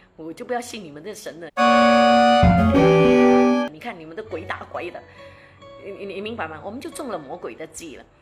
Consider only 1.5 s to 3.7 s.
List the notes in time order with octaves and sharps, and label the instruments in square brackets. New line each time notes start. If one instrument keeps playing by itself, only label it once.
[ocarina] A#3 [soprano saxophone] C#5 [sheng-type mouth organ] D5 F#5 D#6
[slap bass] F2 [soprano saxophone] F5
[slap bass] A3 [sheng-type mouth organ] G#4 [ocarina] C#5
[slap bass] E3 C#4 [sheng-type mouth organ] D4 G#5 G6 [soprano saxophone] G4 [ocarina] B4
[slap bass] B3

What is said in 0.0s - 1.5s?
我就不要信你们的神了。